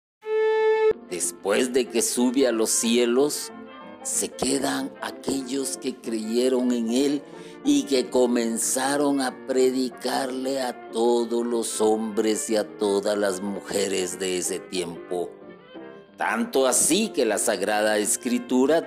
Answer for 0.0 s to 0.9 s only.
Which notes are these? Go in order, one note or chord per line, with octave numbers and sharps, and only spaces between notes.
A4